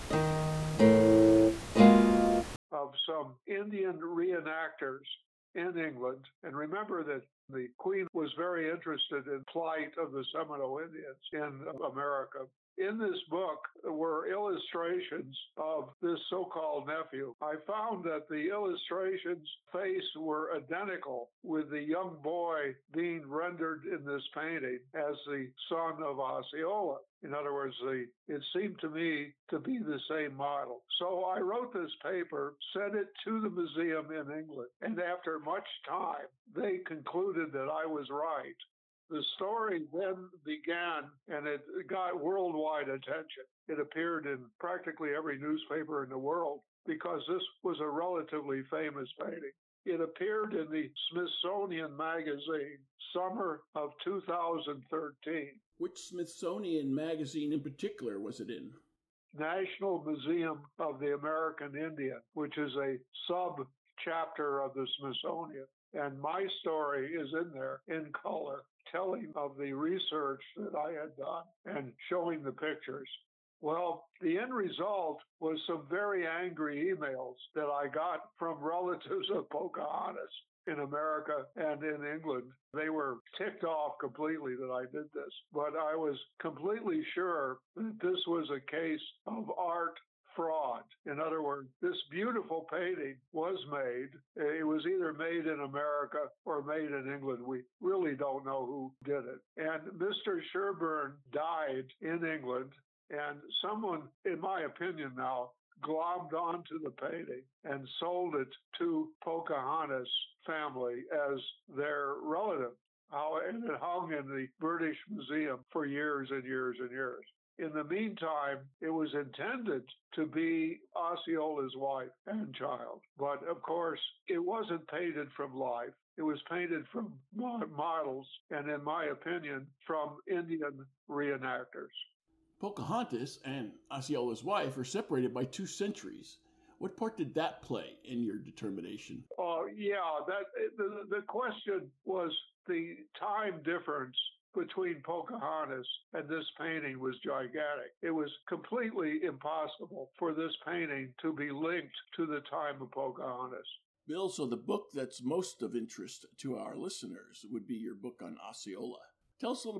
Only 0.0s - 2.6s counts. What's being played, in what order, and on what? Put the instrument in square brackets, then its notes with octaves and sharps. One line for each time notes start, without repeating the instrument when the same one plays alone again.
[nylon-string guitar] D#3 D#5
E2 A2 A#4
G#3 A#3 F4 F#4 B4 D#5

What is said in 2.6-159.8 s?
of some Indian reenactors in England. And remember that the Queen was very interested in plight of the Seminole Indians in America. In this book were illustrations of this so called nephew. I found that the illustrations' face were identical with the young boy being rendered in this painting as the son of Osceola. In other words, the, it seemed to me to be the same model. So I wrote this paper, sent it to the museum in England, and after much time, they concluded that I was right. The story then began and it got worldwide attention. It appeared in practically every newspaper in the world because this was a relatively famous painting. It appeared in the Smithsonian Magazine, summer of 2013. Which Smithsonian magazine in particular was it in? National Museum of the American Indian, which is a sub chapter of the Smithsonian. And my story is in there in color telling of the research that I had done and showing the pictures. Well, the end result was some very angry emails that I got from relatives of Pocahontas in America and in England. They were ticked off completely that I did this, but I was completely sure that this was a case of art fraud. In other words, this beautiful painting was made. It was either made in America or made in England. We really don't know who did it. And Mr. Sherburne died in England, and someone, in my opinion now, glommed onto the painting and sold it to Pocahontas family as their relative. And it hung in the British Museum for years and years and years. In the meantime, it was intended to be Osceola's wife and child. But of course, it wasn't painted from life. It was painted from models, and in my opinion, from Indian reenactors. Pocahontas and Osceola's wife are separated by two centuries. What part did that play in your determination? Oh, uh, yeah. That the, the question was the time difference between Pocahontas and this painting was gigantic. It was completely impossible for this painting to be linked to the time of Pocahontas. Bill, so the book that's most of interest to our listeners would be your book on Osceola. Tell us a little